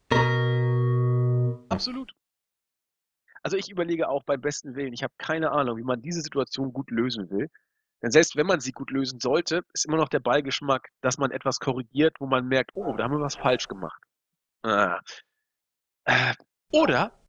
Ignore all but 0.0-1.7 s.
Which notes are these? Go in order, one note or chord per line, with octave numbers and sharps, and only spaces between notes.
B2 A#4